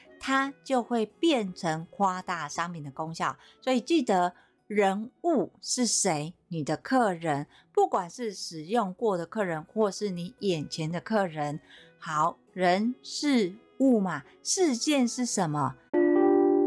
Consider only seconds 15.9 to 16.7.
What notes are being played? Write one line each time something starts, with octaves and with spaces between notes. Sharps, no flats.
D4 F4
G4